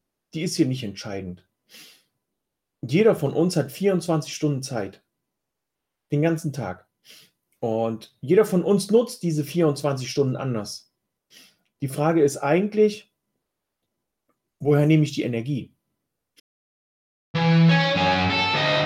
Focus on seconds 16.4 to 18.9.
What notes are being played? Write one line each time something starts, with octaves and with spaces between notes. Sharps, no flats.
E3
C#5 G#5
F#2 G#5
A4
D2 D#5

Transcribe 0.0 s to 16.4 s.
die ist hier nicht entscheidend. Jeder von uns hat 24 Stunden Zeit. Den ganzen Tag. Und jeder von uns nutzt diese 24 Stunden anders. Die Frage ist eigentlich, woher nehme ich die Energie?